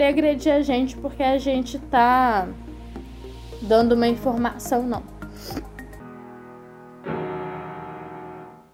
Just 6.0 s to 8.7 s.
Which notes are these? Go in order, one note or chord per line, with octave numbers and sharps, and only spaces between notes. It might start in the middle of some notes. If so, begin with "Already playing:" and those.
Already playing: E2 B2 G#3
E1 D#2 D#3 F#3 C#4